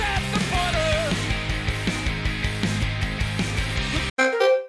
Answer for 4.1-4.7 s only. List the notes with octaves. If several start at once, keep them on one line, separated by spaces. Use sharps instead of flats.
C4
A#4
G4 C5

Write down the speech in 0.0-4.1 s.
at the border. With